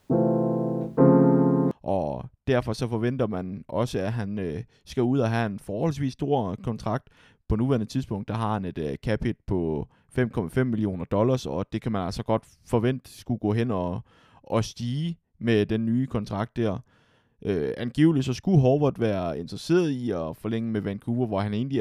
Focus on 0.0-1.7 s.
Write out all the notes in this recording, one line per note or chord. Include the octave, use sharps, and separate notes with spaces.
C3 E3 A3 C4 F4
C#3 F3 A3 C4